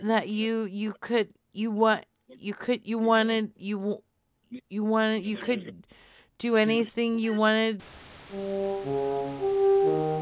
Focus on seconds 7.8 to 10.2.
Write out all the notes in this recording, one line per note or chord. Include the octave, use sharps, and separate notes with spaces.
G3
C#3
G4
D#3